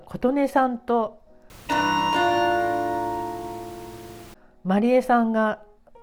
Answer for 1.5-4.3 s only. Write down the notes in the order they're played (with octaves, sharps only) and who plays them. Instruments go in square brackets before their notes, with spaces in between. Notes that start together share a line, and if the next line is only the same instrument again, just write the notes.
[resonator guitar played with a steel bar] G2 E3 D4 [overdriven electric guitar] A#5
[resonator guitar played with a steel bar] A2 D4 F4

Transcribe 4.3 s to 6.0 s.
まりえさんが